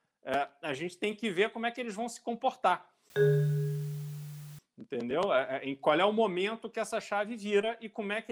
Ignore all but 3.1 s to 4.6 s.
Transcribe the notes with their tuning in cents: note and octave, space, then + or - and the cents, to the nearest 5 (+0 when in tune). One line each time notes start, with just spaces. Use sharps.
D3 +10 G#4 -5